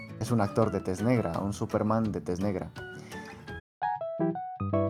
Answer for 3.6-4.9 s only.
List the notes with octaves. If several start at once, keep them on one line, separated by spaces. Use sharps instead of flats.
F#5 G#5 A#5
E5
E3 F#3 E4 G4
F#5
G2 D#6
G2 E4 B4 D5 E5 C#6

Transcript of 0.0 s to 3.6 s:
es un actor de tez negra, un Superman de tez negra.